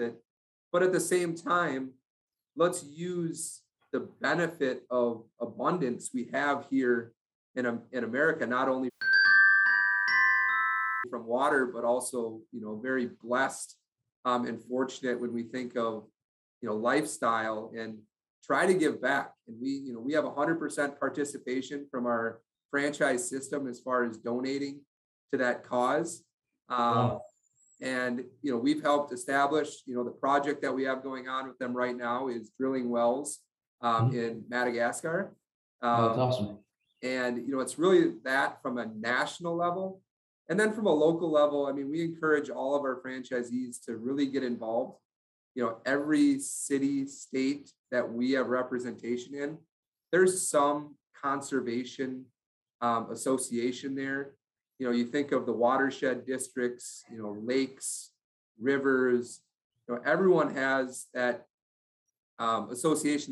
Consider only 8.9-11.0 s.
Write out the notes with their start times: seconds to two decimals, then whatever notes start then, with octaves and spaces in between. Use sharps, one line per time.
9.01 G6
9.13 G#6
9.25 D6 G6 A6
9.66 B5 G#6 A#6
10.07 C6 A6 B6
10.49 E6